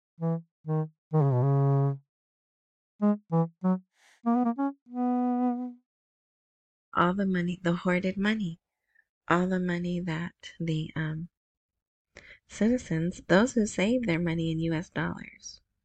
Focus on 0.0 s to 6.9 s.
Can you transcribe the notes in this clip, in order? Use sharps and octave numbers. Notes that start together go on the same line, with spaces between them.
E3
D#3
D#3
C#3
B2
C#3
G#3
E3
F#3
A#3
B3
A#3
C#4
B3